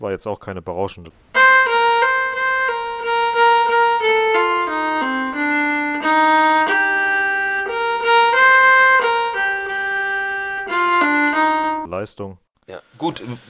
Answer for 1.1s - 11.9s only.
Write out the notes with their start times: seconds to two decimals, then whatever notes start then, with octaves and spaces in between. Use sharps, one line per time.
1.35 C5
1.68 A#4
2.02 C5
2.35 C5
2.68 A#4
3.01 A#4
3.35 A#4
3.68 A#4
4.02 A4
4.35 F4
4.69 D#4
5.01 C4
5.34 D4
6.02 D#4
6.69 G4
7.68 A#4
8.02 A#4
8.34 C5
9.01 A#4
9.35 G4
9.68 G4
10.68 F4
11.01 D4
11.35 D#4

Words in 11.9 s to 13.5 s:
Leistung. Ja, gut.